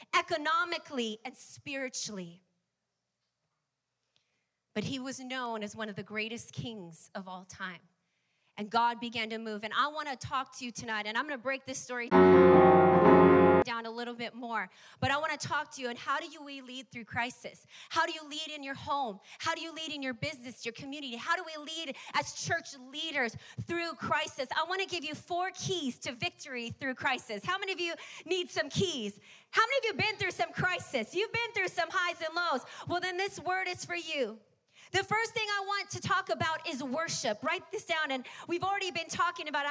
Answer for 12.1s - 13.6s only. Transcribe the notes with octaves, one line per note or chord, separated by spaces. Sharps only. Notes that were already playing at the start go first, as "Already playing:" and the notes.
F#2 F#3
F3
D#3
F3
G#3
F#2 F#3
F3
F3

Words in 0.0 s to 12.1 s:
economically, and spiritually. But he was known as one of the greatest kings of all time and God began to move. And I want to talk to you tonight, and I'm going to break this story